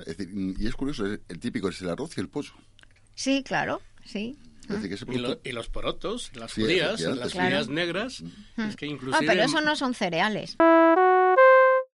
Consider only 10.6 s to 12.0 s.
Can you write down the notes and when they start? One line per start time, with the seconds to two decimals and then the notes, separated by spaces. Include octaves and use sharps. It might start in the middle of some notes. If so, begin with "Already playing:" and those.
Already playing: E4
10.96 F#4
11.37 C5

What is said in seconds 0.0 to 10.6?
Es decir, y es curioso, es- el típico es el arroz y el pollo. Sí, claro, sí. Es decir, que ese Y, lo- producto- y los porotos, las Sí, judías, las Claro. judías negras, es que Ah, pero eso no son cereales.